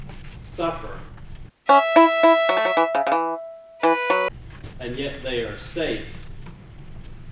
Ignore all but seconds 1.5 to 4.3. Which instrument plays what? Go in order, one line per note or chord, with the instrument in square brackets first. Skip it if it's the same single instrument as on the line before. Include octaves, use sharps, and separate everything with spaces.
[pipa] C#4 [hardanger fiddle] E5
[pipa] E4
E4
F#3
A3
F#3
E3
C#3
C#3
E3
[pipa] E3 [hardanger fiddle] B4
[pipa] F#3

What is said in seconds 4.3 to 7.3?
and yet they are safe,